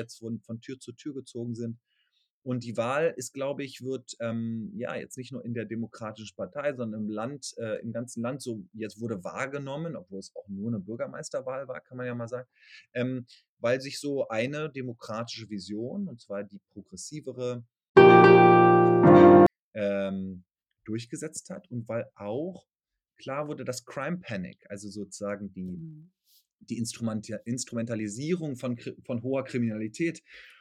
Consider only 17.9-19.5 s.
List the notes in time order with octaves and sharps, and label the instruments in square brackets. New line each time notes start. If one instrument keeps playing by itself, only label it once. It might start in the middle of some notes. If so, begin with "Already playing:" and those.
[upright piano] A#2 F3 D#4 A#4 [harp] G4
[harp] G4
[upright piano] G2 D#3 C4 F4